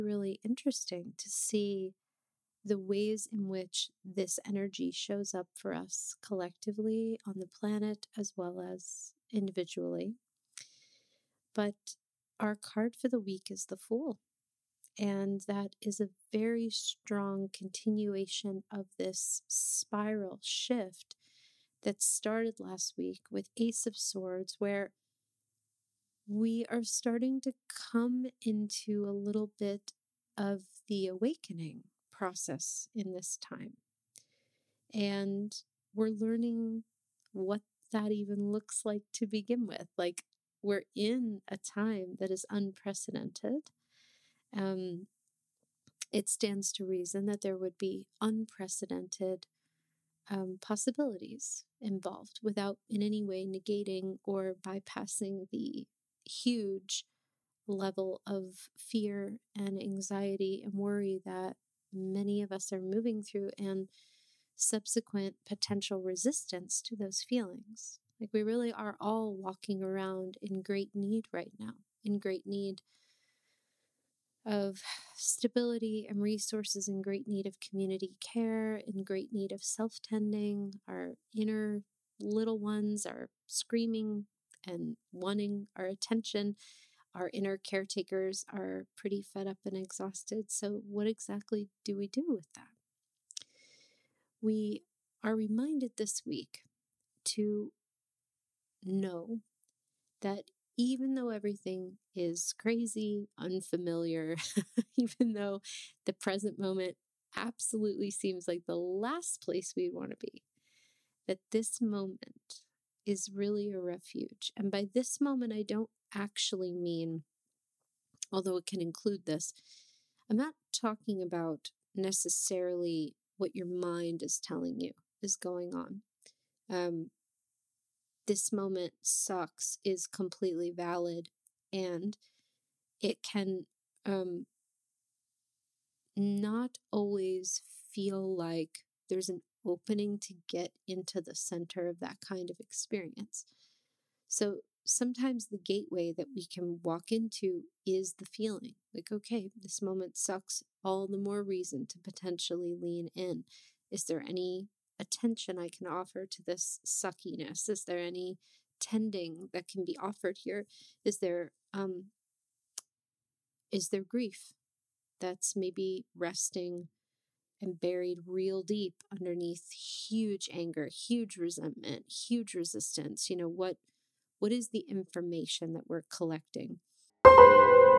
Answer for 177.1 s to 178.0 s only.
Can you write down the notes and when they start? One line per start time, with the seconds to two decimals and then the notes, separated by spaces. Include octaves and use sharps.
177.25 C5 C6
177.38 B4 B5